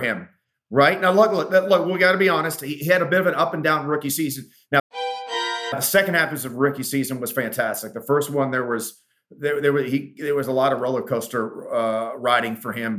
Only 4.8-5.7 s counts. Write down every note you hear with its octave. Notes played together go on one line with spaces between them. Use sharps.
B4 G5
F4 A#4 B5 G6 A#6 B6